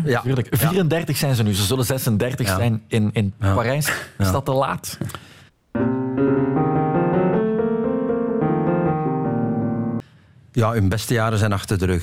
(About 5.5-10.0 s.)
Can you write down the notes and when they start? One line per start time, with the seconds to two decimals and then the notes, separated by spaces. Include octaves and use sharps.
5.75 A#2
5.79 C3
6.17 C#3
6.27 C3
6.37 C#3
6.56 D#3
6.75 D#3
6.94 F3
7.13 F#3
7.33 A3
7.58 A#3
7.84 C4
8.09 A#3
8.28 A3
8.41 D#3
8.48 F3
8.67 F3
8.86 D#3
9.05 C3
9.25 A#2
9.43 A2
9.62 A#2